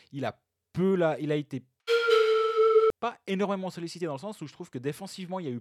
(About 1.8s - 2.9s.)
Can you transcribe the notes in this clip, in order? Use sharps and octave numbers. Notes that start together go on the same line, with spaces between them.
A#4
A4